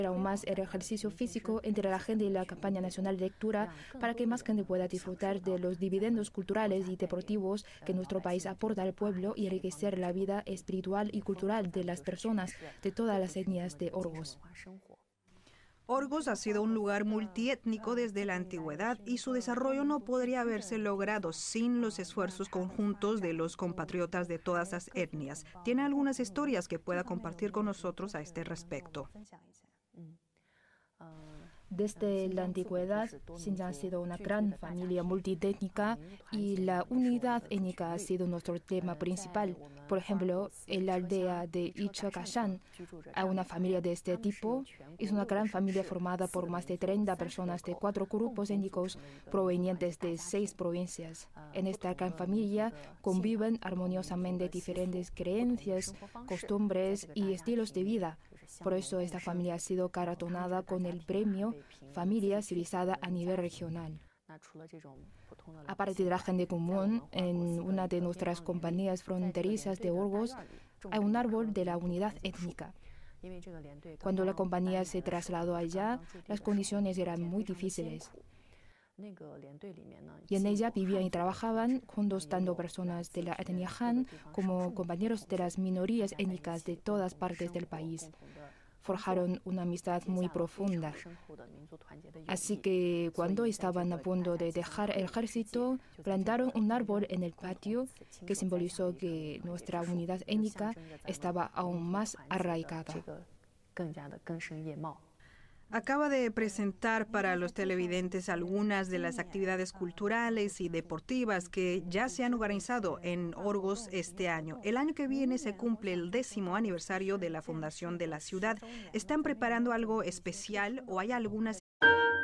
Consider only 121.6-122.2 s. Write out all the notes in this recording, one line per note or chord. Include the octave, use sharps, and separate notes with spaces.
A#4 G6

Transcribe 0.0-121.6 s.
aún más el ejercicio físico entre la gente y la campaña nacional de lectura para que más gente pueda disfrutar de los dividendos culturales y deportivos que nuestro país aporta al pueblo y enriquecer la vida espiritual y cultural de las personas de todas las etnias de Orgos. Orgos ha sido un lugar multiétnico desde la antigüedad y su desarrollo no podría haberse logrado sin los esfuerzos conjuntos de los compatriotas de todas las etnias. ¿Tiene algunas historias que pueda compartir con nosotros a este respecto? Desde la antigüedad, Xinjiang ha sido una gran familia multitécnica y la unidad étnica ha sido nuestro tema principal. Por ejemplo, en la aldea de Ichakashan, a una familia de este tipo es una gran familia formada por más de 30 personas de cuatro grupos étnicos provenientes de seis provincias. En esta gran familia conviven armoniosamente diferentes creencias, costumbres y estilos de vida. Por eso esta familia ha sido caratonada con el premio Familia Civilizada a nivel regional. Aparte de la gente común, en una de nuestras compañías fronterizas de Orgos hay un árbol de la unidad étnica. Cuando la compañía se trasladó allá, las condiciones eran muy difíciles. Y en ella vivían y trabajaban juntos tanto personas de la etnia Han como compañeros de las minorías étnicas de todas partes del país forjaron una amistad muy profunda. Así que cuando estaban a punto de dejar el ejército, plantaron un árbol en el patio que simbolizó que nuestra unidad étnica estaba aún más arraigada. Acaba de presentar para los televidentes algunas de las actividades culturales y deportivas que ya se han organizado en Orgos este año. El año que viene se cumple el décimo aniversario de la fundación de la ciudad. ¿Están preparando algo especial o hay algunas